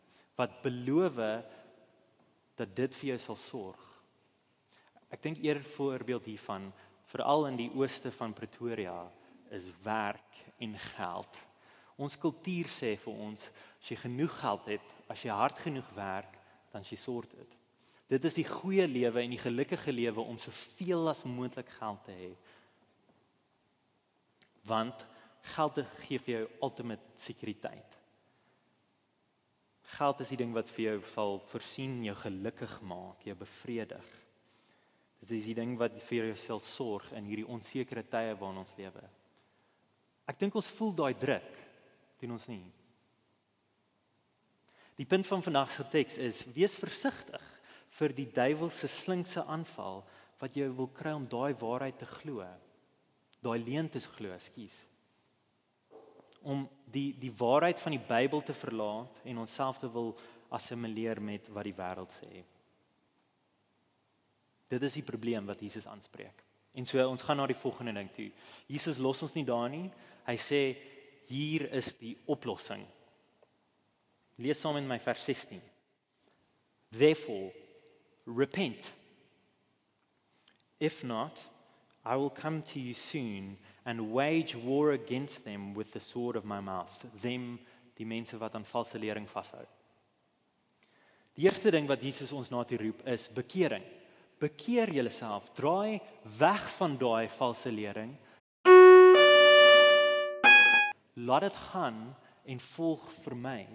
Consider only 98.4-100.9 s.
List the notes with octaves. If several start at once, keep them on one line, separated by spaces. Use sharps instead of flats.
F#4
D5
G#5